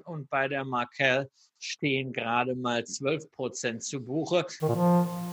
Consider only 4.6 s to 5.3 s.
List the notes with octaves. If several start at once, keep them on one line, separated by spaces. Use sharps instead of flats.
D#3
A#2
F3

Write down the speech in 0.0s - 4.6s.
Und bei der Markel stehen gerade mal 12 Prozent zu Buche.